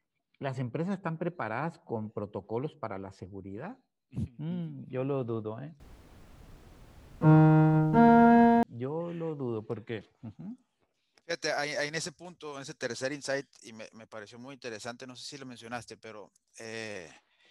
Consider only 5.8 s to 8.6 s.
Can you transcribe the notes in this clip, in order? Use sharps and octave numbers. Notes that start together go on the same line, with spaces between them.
D#3
A#3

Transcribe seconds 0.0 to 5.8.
¿Las empresas están preparadas con protocolos para la seguridad? Mm, yo lo dudo, ¿eh?